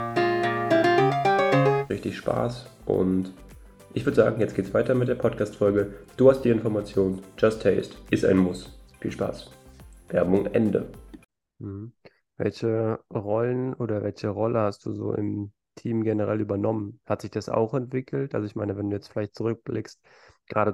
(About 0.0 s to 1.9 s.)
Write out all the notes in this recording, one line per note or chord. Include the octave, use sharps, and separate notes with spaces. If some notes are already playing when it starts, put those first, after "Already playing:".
Already playing: A#2
G#3 F4
A#2
G3 E4
F4
C#3 G4
F5
G3 G5
C#5
C#3 C5
G#4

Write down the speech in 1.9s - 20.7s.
richtig Spaß und ich würde sagen, jetzt geht's weiter mit der Podcast-Folge. Du hast die Information. Just Taste ist ein Muss. Viel Spaß. Werbung Ende. Mhm. Welche Rollen oder welche Rolle hast du so im Team generell übernommen? Hat sich das auch entwickelt? Also ich meine, wenn du jetzt vielleicht zurückblickst, gerade